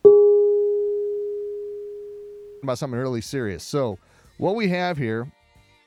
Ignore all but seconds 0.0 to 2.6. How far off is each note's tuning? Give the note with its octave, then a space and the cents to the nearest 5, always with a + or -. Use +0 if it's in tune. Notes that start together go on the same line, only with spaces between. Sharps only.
G#4 -15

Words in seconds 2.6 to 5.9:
about something really serious. So what we have here